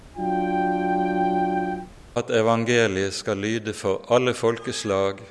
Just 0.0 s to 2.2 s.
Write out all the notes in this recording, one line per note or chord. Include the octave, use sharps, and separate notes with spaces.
F#3 D4 F4 G5